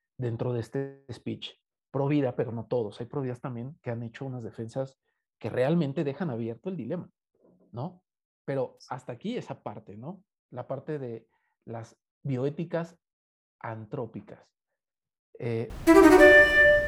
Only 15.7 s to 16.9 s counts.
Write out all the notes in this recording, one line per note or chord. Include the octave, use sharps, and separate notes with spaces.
E4
G4
D#4
F#4
D5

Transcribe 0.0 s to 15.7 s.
dentro de este speech. Pro vida, pero no todos. Hay pro vidas también que han hecho unas defensas que realmente dejan abierto el dilema, ¿no? Pero hasta aquí esa parte, ¿no? La parte de las bioéticas antrópicas. Eh,